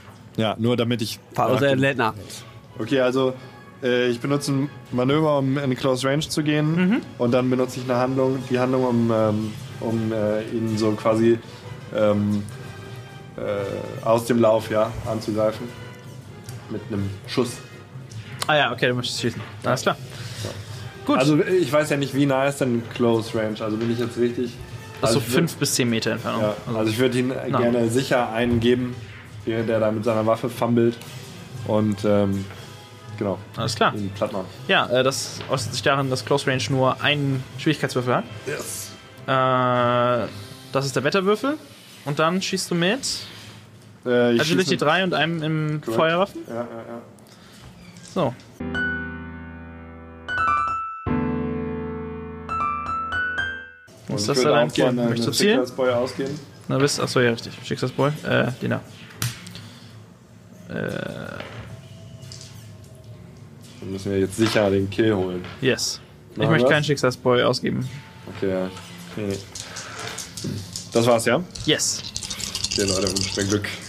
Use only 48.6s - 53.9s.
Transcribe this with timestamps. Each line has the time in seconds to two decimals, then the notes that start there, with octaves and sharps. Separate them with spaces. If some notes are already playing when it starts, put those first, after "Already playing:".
Already playing: E2 G3 C4
48.75 F#6
50.28 F#6
50.38 E6
50.48 D6
50.57 E6
50.68 E6
51.06 E2 D3 A3
52.49 E6
52.60 D6
52.86 E6
53.12 F#6
53.38 G6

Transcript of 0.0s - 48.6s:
Ja, nur damit ich. Also er lädt nach. Okay, also äh, ich benutze ein Manöver, um in Close Range zu gehen. Und dann benutze ich eine Handlung, die Handlung, um, ähm, um äh, ihn so quasi ähm, äh, aus dem Lauf ja, anzugreifen. Mit einem Schuss. Ah ja, okay, du möchtest schießen. Alles klar. Gut. Also ich weiß ja nicht, wie nah ist denn Close Range. Also bin ich jetzt richtig. also so ich würd- 5 bis 10 Meter Entfernung. Ja, Also, also ich würde ihn äh, gerne sicher einen geben, während er da mit seiner Waffe fummelt. Und ähm, genau, alles klar. ihn platt machen. Ja, äh, das äußert sich darin, dass Close Range nur einen Schwierigkeitswürfel hat. Yes. Äh, das ist der Wetterwürfel. Und dann schießt du mit Äh, ich Agility mit- 3 und einem im Feuerwaffen. Ja, ja, ja. So.